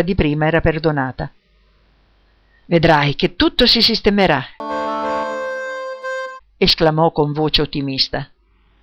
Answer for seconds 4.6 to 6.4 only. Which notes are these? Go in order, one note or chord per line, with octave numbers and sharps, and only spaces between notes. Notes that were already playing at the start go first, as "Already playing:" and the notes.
Already playing: A3 D4
C5
A4
C5
C5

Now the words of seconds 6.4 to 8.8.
esclamò con voce ottimista.